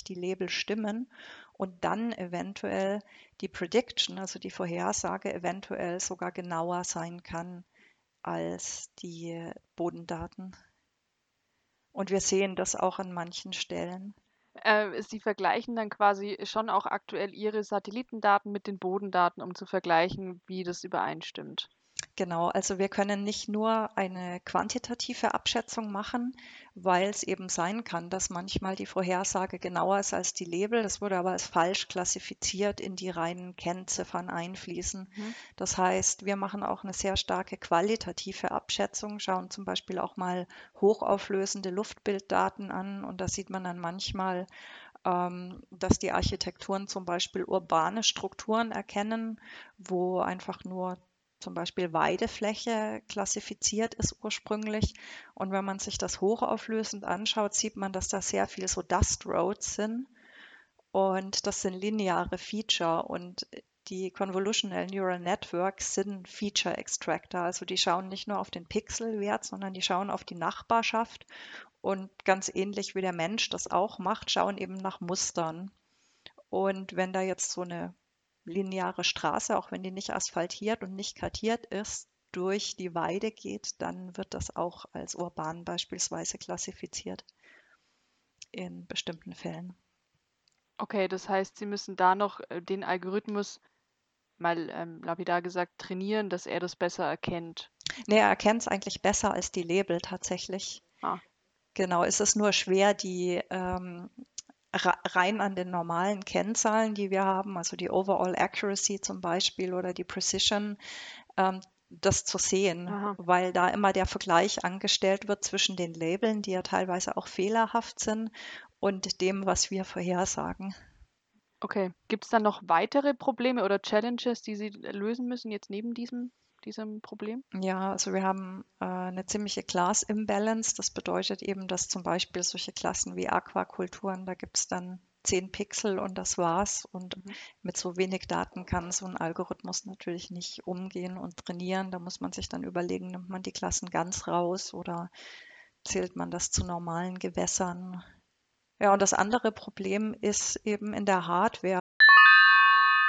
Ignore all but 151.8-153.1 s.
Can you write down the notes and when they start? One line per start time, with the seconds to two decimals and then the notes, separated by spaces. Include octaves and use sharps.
152.00 A6
152.09 C#6
152.17 D#6
152.26 G6